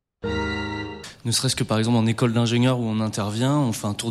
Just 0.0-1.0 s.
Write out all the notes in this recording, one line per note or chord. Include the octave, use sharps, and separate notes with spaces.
D#2 G#2 A#4 A#5 F6 B6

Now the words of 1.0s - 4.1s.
ne serait-ce que par exemple en école d'ingénieur où on intervient, on fait un tour